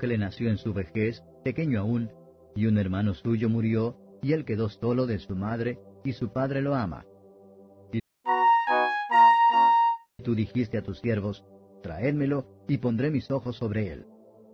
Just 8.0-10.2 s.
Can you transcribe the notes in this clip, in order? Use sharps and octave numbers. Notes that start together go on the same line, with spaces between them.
B3 F#4 A#5
B3 D#4 F#4 G#5
A#3 F4 A#5
A#3 C#4 F4 A#5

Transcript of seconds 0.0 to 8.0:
que le nació en su vejez, pequeño aún, y un hermano suyo murió, y él quedó solo de su madre, y su padre lo ama. Y